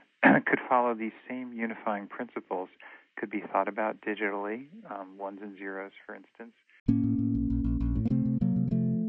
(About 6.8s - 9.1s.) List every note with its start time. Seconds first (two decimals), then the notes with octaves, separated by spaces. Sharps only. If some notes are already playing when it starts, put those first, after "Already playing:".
6.88 A2 A#3 C#4
7.04 A2
7.19 A2
7.35 A#1
7.50 A#1
7.64 A#1
7.80 A#1
7.95 A2
8.05 A#3
8.10 C3 A3 C4
8.25 C3
8.41 C3 F#3 A#3
8.56 C3
8.68 F#3
8.71 C3 F3 A3